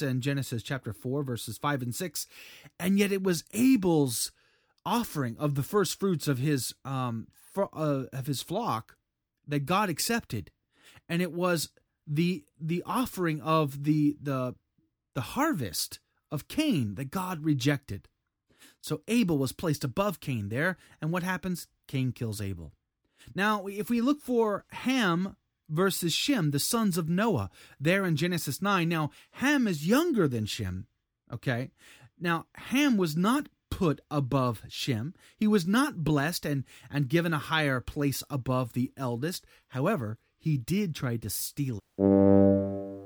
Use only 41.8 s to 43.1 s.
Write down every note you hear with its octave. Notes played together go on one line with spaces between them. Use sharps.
G2